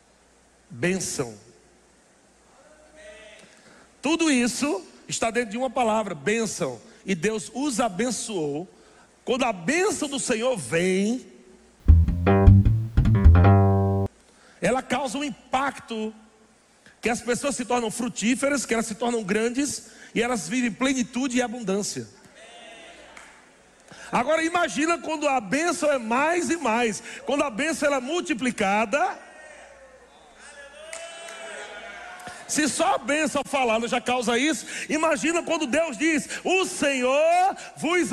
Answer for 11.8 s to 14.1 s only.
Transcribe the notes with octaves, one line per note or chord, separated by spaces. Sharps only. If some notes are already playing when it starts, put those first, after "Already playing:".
E2
F2
G2
G2
A2
A#2
A2
G2
E2
F2
G2